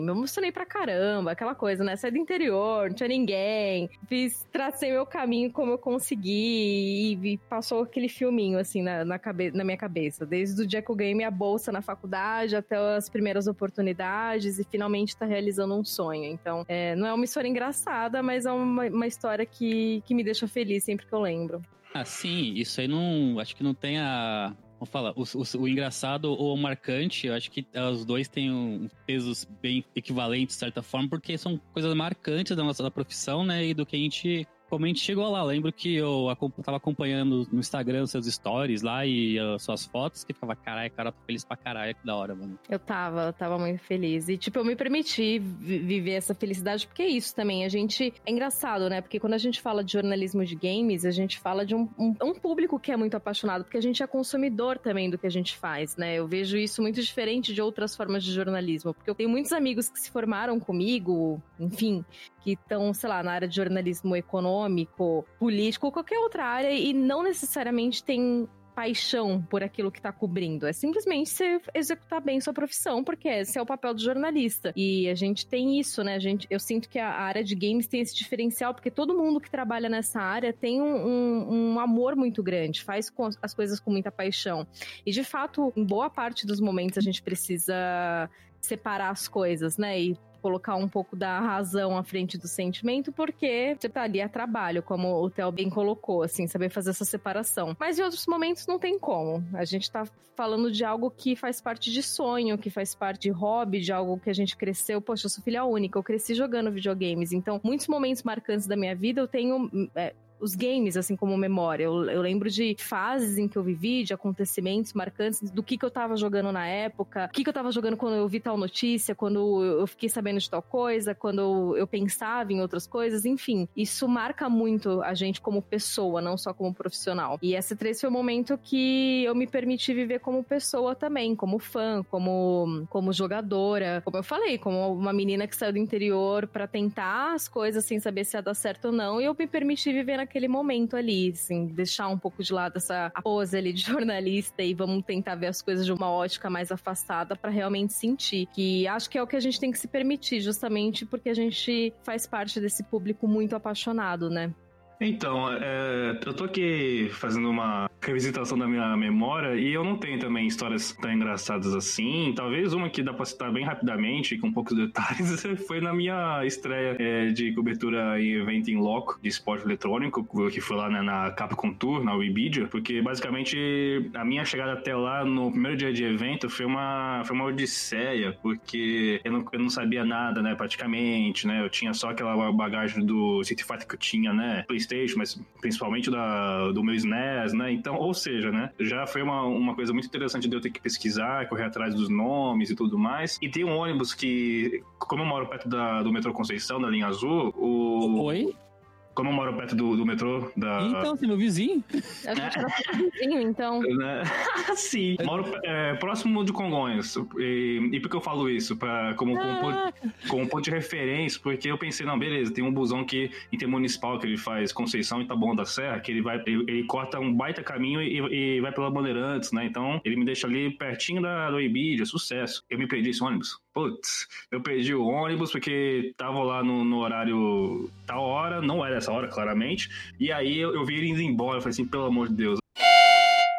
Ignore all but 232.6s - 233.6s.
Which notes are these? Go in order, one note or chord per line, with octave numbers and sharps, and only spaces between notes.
F5 F#5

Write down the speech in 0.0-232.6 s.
Me emocionei pra caramba, aquela coisa, né? Saí do interior, não tinha ninguém, fiz tracei meu caminho como eu consegui e, e passou aquele filminho assim na, na, cabe, na minha cabeça desde o dia que eu ganhei bolsa na faculdade até as primeiras oportunidades e finalmente tá realizando um sonho. Então, é, não é uma história engraçada, mas é uma, uma história que, que me deixa feliz sempre que eu lembro. Ah, sim, isso aí não. Acho que não tem a. Vamos falar, o, o, o, engraçado ou o marcante, eu acho que os dois têm um, pesos bem equivalentes, de certa forma, porque são coisas marcantes da nossa da profissão, né? E do que a gente como a gente chegou lá, lembro que eu tava acompanhando no Instagram seus stories lá e uh, suas fotos, que ficava, caralho, cara, tô feliz pra caralho, que da hora, mano. Eu tava, eu tava muito feliz. E, tipo, eu me permiti viver essa felicidade, porque é isso também. A gente. É engraçado, né? Porque quando a gente fala de jornalismo de games, a gente fala de um, um, um público que é muito apaixonado, porque a gente é consumidor também do que a gente faz, né? Eu vejo isso muito diferente de outras formas de jornalismo, porque eu tenho muitos amigos que se formaram comigo, enfim, que estão, sei lá, na área de jornalismo econômico, político, qualquer outra área, e não necessariamente tem paixão por aquilo que está cobrindo. É simplesmente você executar bem sua profissão, porque esse é o papel do jornalista. E a gente tem isso, né? A gente, eu sinto que a área de games tem esse diferencial, porque todo mundo que trabalha nessa área tem um, um, um amor muito grande, faz as coisas com muita paixão. E de fato, em boa parte dos momentos a gente precisa separar as coisas, né? E colocar um pouco da razão à frente do sentimento, porque você tá ali a trabalho, como o Theo bem colocou, assim, saber fazer essa separação. Mas em outros momentos não tem como. A gente tá falando de algo que faz parte de sonho, que faz parte de hobby, de algo que a gente cresceu. Poxa, eu sou filha única, eu cresci jogando videogames. Então, muitos momentos marcantes da minha vida eu tenho. É, os games, assim, como memória. Eu, eu, lembro de fases em que eu vivi, de acontecimentos marcantes, do que, que eu tava jogando na época, o que, que eu tava jogando quando eu vi tal notícia, quando eu fiquei sabendo de tal coisa, quando eu pensava em outras coisas, enfim. Isso marca muito a gente como pessoa, não só como profissional. E esse 3 foi o momento que eu me permiti viver como pessoa também, como fã, como, como jogadora, como eu falei, como uma menina que saiu do interior para tentar as coisas sem saber se ia dar certo ou não, e eu me permiti viver naquele naquele momento ali, assim, deixar um pouco de lado essa pose ali de jornalista e vamos tentar ver as coisas de uma ótica mais afastada para realmente sentir. Que acho que é o que a gente tem que se permitir, justamente porque a gente faz parte desse público muito apaixonado, né? Então, é, eu tô aqui fazendo uma revisitação da minha memória e eu não tenho também histórias tão engraçadas assim. Talvez uma que dá pra citar bem rapidamente, com poucos detalhes, foi na minha estreia é, de cobertura em evento em loco de esporte eletrônico, que foi lá né, na Capcom Tour, na Webidia, porque basicamente a minha chegada até lá no primeiro dia de evento foi uma, foi uma odisseia, porque eu não, eu não sabia nada, né, praticamente, né, eu tinha só aquela bagagem do Street Fighter que eu tinha, né, PlayStation, mas principalmente da, do meu SNES, né? Então, ou seja, né? Já foi uma, uma coisa muito interessante de eu ter que pesquisar, correr atrás dos nomes e tudo mais. E tem um ônibus que, como eu moro perto da, do metrô Conceição, da linha azul, o. Oi? Como eu moro perto do, do metrô da. Então, você é meu vizinho? A gente era vizinho, então. Né? Sim. Moro é, próximo de Congonhas. E, e por que eu falo isso? Pra, como, como, ponto, como ponto de referência, porque eu pensei, não, beleza, tem um busão que intermunicipal que ele faz Conceição e Taboão da Serra, que ele vai, ele, ele corta um baita caminho e, e, vai pela Bandeirantes, né? Então, ele me deixa ali pertinho da, do Ibidia, sucesso. Eu me perdi esse ônibus. Putz, eu perdi o ônibus porque tava lá no, no horário tal hora, não era essa hora, claramente. E aí eu, eu vi indo embora, eu falei assim, pelo amor de Deus.